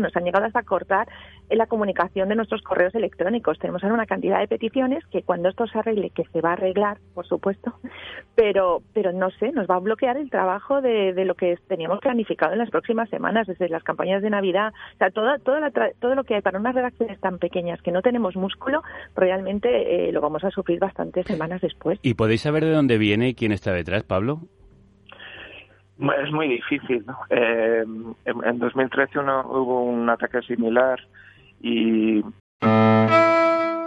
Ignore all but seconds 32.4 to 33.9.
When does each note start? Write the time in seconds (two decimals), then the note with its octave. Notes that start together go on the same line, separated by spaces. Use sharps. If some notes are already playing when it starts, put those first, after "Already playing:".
32.62 A2
33.10 E4